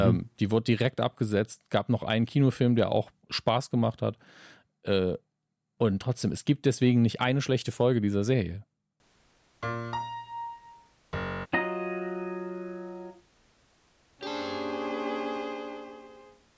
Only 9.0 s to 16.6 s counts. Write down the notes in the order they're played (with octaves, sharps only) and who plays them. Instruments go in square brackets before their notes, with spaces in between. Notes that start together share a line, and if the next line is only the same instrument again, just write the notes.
[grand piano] A#2
A#5
F#1
[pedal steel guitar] F#3 F4 D#5 A#5
[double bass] A#3 C#4 [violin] D4 [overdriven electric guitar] G4 A5 [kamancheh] G#4 C5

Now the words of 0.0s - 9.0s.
Ähm, die wurde direkt abgesetzt. Gab noch einen Kinofilm, der auch Spaß gemacht hat. Äh, und trotzdem, es gibt deswegen nicht eine schlechte Folge dieser Serie.